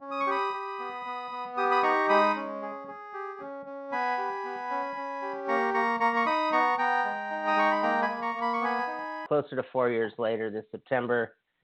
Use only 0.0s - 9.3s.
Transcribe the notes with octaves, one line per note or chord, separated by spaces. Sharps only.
C#4
D#6
C#6
G4 B5 D#6
G4
B3
B3
B3
G4 D#6
B5 D#6
D#4 A#5 C#6
G#3 B5 D#6
C#4
G#4
G#4
G4
C#4
C#4
B3 G#5 B5
G4
B3
C#4
C#4
G4
A#3 A#5 C#6
A#3 A#5 C#6
A#3 A#5 C#6
C#6
D#4 B5 D#6
B3 A#5 C#6
B3 G5 A#5
G#3
D#4
D#6
G#3 C#6
B5
A#3 G5 A#5
G#5 B5
A#3
A#5 C#6
A#3
B5
C#6
B3 G#5 B5
D#4